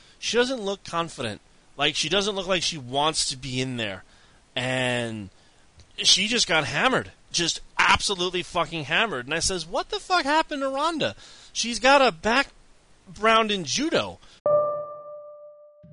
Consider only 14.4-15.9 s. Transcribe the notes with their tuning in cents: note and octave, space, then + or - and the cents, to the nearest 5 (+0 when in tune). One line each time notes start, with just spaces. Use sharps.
D5 +15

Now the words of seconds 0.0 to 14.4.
She doesn't look confident. Like she doesn't look like she wants to be in there, and she just got hammered. Just absolutely fucking hammered. And I says, "What the fuck happened to Ronda? She's got a background in judo.